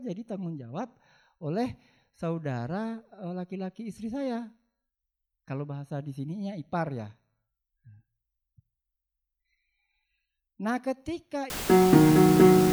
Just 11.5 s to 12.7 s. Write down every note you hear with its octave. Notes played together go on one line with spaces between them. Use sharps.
F#3
D#3
F#3
F#3